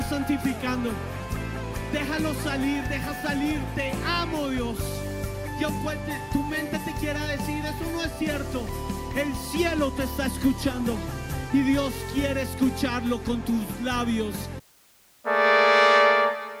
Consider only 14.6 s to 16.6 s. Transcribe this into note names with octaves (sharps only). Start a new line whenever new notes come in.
A3 A#3 G#4 D5